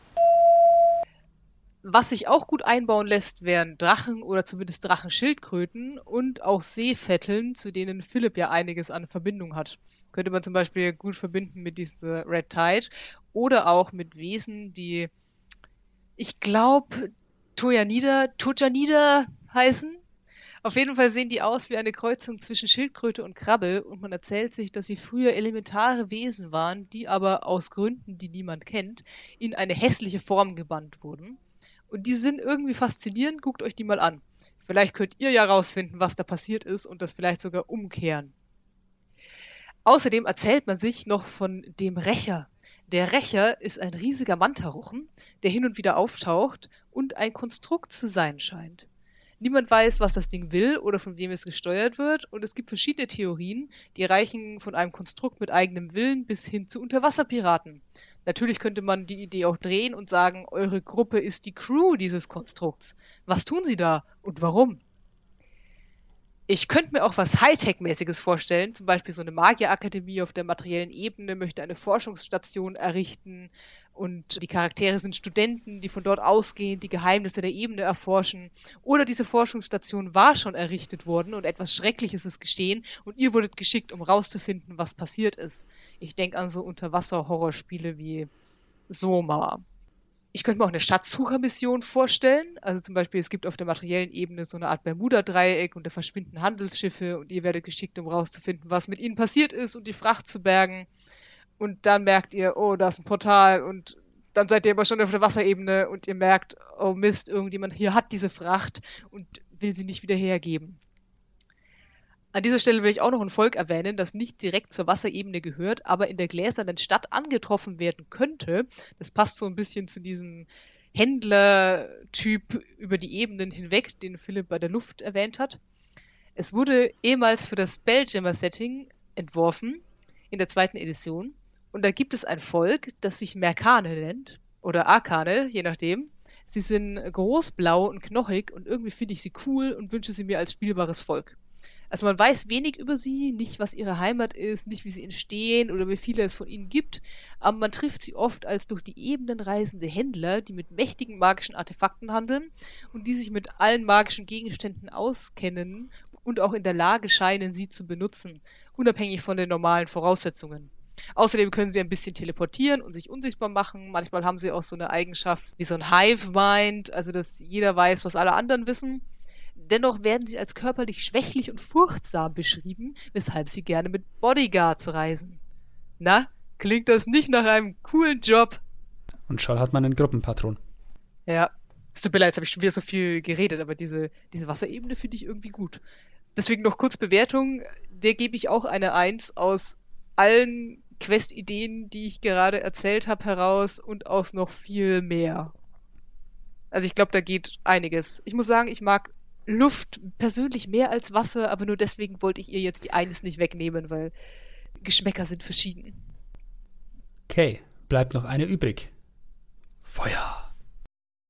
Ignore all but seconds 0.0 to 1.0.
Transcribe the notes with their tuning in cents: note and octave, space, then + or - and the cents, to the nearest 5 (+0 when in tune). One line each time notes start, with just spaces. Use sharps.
F5 -45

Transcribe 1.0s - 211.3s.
Was sich auch gut einbauen lässt, wären Drachen oder zumindest Drachenschildkröten und auch Seefetteln, zu denen Philipp ja einiges an Verbindung hat. Könnte man zum Beispiel gut verbinden mit dieser Red Tide oder auch mit Wesen, die, ich glaube, Tojanida, Tojanida heißen. Auf jeden Fall sehen die aus wie eine Kreuzung zwischen Schildkröte und Krabbe und man erzählt sich, dass sie früher elementare Wesen waren, die aber aus Gründen, die niemand kennt, in eine hässliche Form gebannt wurden. Und die sind irgendwie faszinierend, guckt euch die mal an. Vielleicht könnt ihr ja rausfinden, was da passiert ist und das vielleicht sogar umkehren. Außerdem erzählt man sich noch von dem Rächer. Der Rächer ist ein riesiger Mantaruchen, der hin und wieder auftaucht und ein Konstrukt zu sein scheint. Niemand weiß, was das Ding will oder von wem es gesteuert wird und es gibt verschiedene Theorien, die reichen von einem Konstrukt mit eigenem Willen bis hin zu Unterwasserpiraten. Natürlich könnte man die Idee auch drehen und sagen, eure Gruppe ist die Crew dieses Konstrukts. Was tun sie da und warum? Ich könnte mir auch was Hightech-mäßiges vorstellen, zum Beispiel so eine Magierakademie auf der materiellen Ebene möchte eine Forschungsstation errichten und die Charaktere sind Studenten, die von dort ausgehen, die Geheimnisse der Ebene erforschen. Oder diese Forschungsstation war schon errichtet worden und etwas Schreckliches ist geschehen und ihr wurdet geschickt, um rauszufinden, was passiert ist. Ich denke an so Unterwasser-Horrorspiele wie Soma. Ich könnte mir auch eine Schatzsuchermission vorstellen. Also zum Beispiel, es gibt auf der materiellen Ebene so eine Art Bermuda-Dreieck und da verschwinden Handelsschiffe und ihr werdet geschickt, um rauszufinden, was mit ihnen passiert ist und die Fracht zu bergen und dann merkt ihr, oh, da ist ein Portal und dann seid ihr aber schon auf der Wasserebene und ihr merkt, oh Mist, irgendjemand hier hat diese Fracht und will sie nicht wieder hergeben. An dieser Stelle will ich auch noch ein Volk erwähnen, das nicht direkt zur Wasserebene gehört, aber in der gläsernen Stadt angetroffen werden könnte. Das passt so ein bisschen zu diesem Händler-Typ über die Ebenen hinweg, den Philipp bei der Luft erwähnt hat. Es wurde ehemals für das Spelljammer-Setting entworfen, in der zweiten Edition. Und da gibt es ein Volk, das sich Merkane nennt. Oder Arkane, je nachdem. Sie sind groß, blau und knochig und irgendwie finde ich sie cool und wünsche sie mir als spielbares Volk. Also man weiß wenig über sie, nicht was ihre Heimat ist, nicht wie sie entstehen oder wie viele es von ihnen gibt, aber man trifft sie oft als durch die Ebenen reisende Händler, die mit mächtigen magischen Artefakten handeln und die sich mit allen magischen Gegenständen auskennen und auch in der Lage scheinen, sie zu benutzen, unabhängig von den normalen Voraussetzungen. Außerdem können sie ein bisschen teleportieren und sich unsichtbar machen. Manchmal haben sie auch so eine Eigenschaft wie so ein Hive-Mind, also dass jeder weiß, was alle anderen wissen. Dennoch werden sie als körperlich schwächlich und furchtsam beschrieben, weshalb sie gerne mit Bodyguards reisen. Na, klingt das nicht nach einem coolen Job? Und schon hat man einen Gruppenpatron. Ja, es tut mir leid, jetzt habe ich schon wieder so viel geredet, aber diese, diese Wasserebene finde ich irgendwie gut. Deswegen noch kurz Bewertung. Der gebe ich auch eine 1 aus allen Quest-Ideen, die ich gerade erzählt habe, heraus und aus noch viel mehr. Also ich glaube, da geht einiges. Ich muss sagen, ich mag Luft persönlich mehr als Wasser, aber nur deswegen wollte ich ihr jetzt die Eins nicht wegnehmen, weil Geschmäcker sind verschieden. Okay, bleibt noch eine übrig. Feuer.